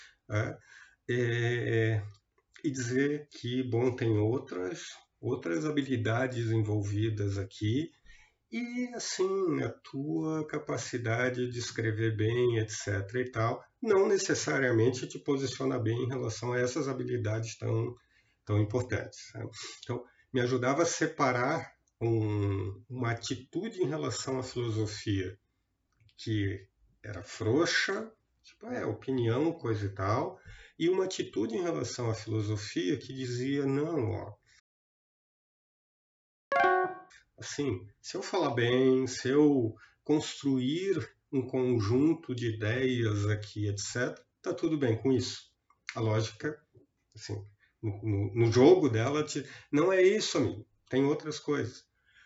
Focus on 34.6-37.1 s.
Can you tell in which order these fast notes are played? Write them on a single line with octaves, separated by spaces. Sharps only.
C#5 F5 G5 F#4